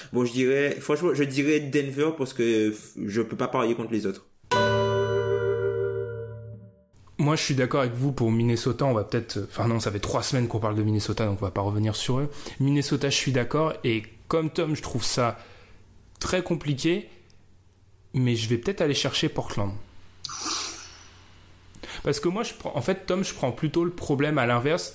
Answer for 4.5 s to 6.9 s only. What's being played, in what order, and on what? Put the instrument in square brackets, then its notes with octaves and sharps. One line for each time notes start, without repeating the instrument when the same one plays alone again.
[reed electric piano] D2 A2 D5 [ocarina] G4 [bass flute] A#4 [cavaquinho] B4